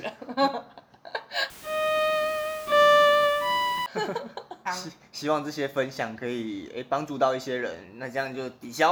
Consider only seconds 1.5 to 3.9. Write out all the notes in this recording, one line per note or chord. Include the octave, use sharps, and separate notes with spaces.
D#5
D5
B5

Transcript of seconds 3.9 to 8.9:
希希望这些分享可以诶帮助到一些人，那这样就抵消。